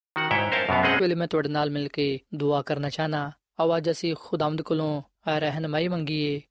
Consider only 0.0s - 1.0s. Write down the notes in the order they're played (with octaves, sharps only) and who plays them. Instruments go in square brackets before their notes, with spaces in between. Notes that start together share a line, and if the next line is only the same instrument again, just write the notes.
[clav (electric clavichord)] D#3 F#4 F#5
G#2 E4 C#5 E5 G5
A#4 C5 C#5 E5 F5 A5
F#2 B2 B3 F5
G#3 C4 C#4 G#4 D#5 F#5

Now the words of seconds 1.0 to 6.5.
ਵੇਲੇ ਮੈਂ ਤੁਹਾਡੇ ਨਾਲ ਮਿਲ ਕੇ ਦੁਆ ਕਰਨਾ ਚਾਹਨਾ ਆਵਾਜ਼ ਅਸੀਂ ਖੁਦਾਵੰਦ ਕੋਲੋਂ ਰਹਿਨਮਾਈ ਮੰਗੀਏ